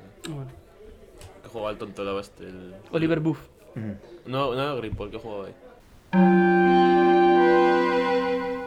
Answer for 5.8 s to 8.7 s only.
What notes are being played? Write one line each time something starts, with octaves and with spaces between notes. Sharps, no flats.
F#3 D4 F4 G5
C4
C4 B4